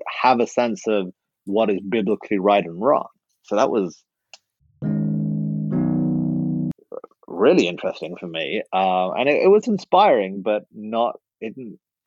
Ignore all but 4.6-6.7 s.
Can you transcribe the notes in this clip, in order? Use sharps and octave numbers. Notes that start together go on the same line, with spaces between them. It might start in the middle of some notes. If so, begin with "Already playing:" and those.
D#3 G#3 C#4
D#3 F#3 B3 D#4